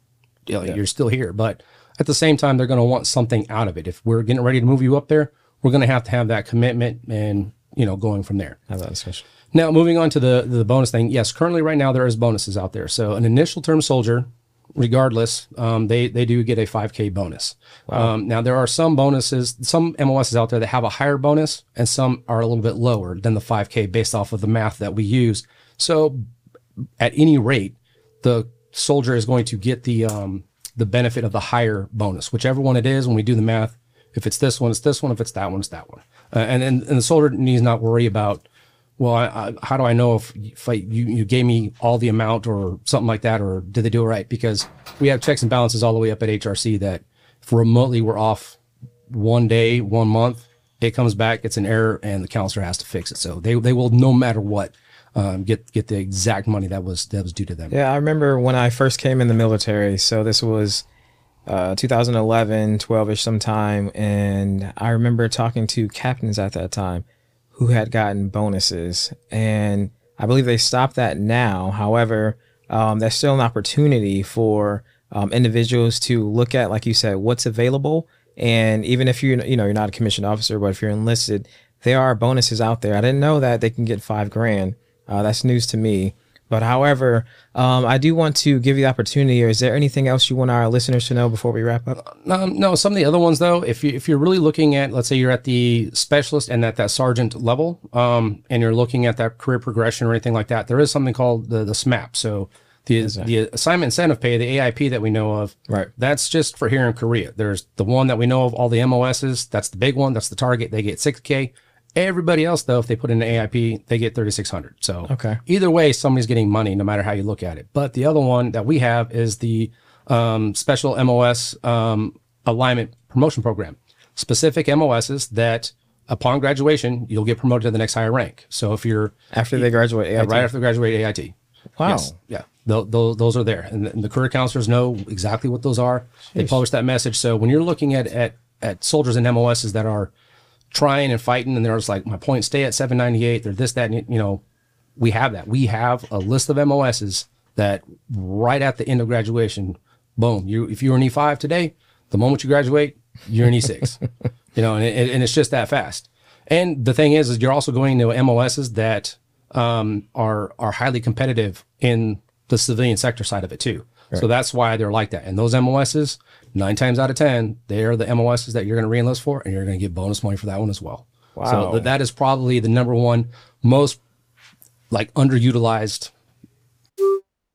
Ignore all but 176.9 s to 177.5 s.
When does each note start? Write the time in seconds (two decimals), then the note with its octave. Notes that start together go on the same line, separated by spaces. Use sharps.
176.99 G4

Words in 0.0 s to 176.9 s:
you know, you're still here. But at the same time, they're going to want something out of it. If we're getting ready to move you up there, we're going to have to have that commitment and, you know, going from there. Have that discussion. Now, moving on to the the bonus thing. Yes, currently right now there is bonuses out there. So an initial term soldier, regardless, um, they they do get a 5K bonus. Um, now there are some bonuses, some MOSs out there that have a higher bonus, and some are a little bit lower than the 5K based off of the math that we use. So at any rate, the soldier is going to get the um, the benefit of the higher bonus, whichever one it is. When we do the math, If it's this one, it's this one. If it's that one, it's that one. Uh, and, and and the soldier needs not worry about. Well, I, I, how do I know if, if I, you you gave me all the amount or something like that, or did they do it right? Because we have checks and balances all the way up at HRC that if remotely we're off one day, one month, it comes back, it's an error, and the counselor has to fix it. So they they will no matter what um, get get the exact money that was that was due to them. Yeah, I remember when I first came in the military. So this was uh, 2011, 12 ish sometime. And I remember talking to captains at that time who had gotten bonuses. And I believe they stopped that now. However, um, there's still an opportunity for um, individuals to look at, like you said, what's available. And even if you're, you know, you're not a commissioned officer, but if you're enlisted, there are bonuses out there. I didn't know that they can get five grand. Uh, that's news to me. But however, um, I do want to give you the opportunity. Or is there anything else you want our listeners to know before we wrap up? Um, no, some of the other ones though, if you if you're really looking at, let's say you're at the specialist and at that sergeant level, um, and you're looking at that career progression or anything like that, there is something called the the SMAP. So the the assignment incentive pay, the AIP that we know of, Right. That's just for here in Korea. There's the one that we know of, all the MOSs. That's the big one. That's the target. They get 6K. Everybody else, though, if they put in an AIP, they get 3,600. So Okay. either way, somebody's getting money, no matter how you look at it. But the other one that we have is the um, special MOS um, alignment promotion program. Specific MOSs that upon graduation, you'll get promoted to the next higher rank. So if you're After they graduate, AIT. right after they graduate AIT. Wow. Yes. Yeah. Tho- tho- those are there. And the, and the career counselors know exactly what those are. They publish that message. So when you're looking at, at, at soldiers and MOSs that are trying and fighting and they're just like, my points stay at 798, they're this, that, and, you know, we have that. We have a list of MOSs that right at the end of graduation, boom, you, if you're an E5 today, the moment you graduate, you're an E6, you know, and, it, and it's just that fast. And the thing is, is you're also going to MOSs that um, are are highly competitive in the civilian sector side of it too. So that's why they're like that. And those MOSs, nine times out of ten, they are the MOSs that you're going to reenlist for, and you're going to get bonus money for that one as well. Wow. So th- that is probably the number one most like underutilized.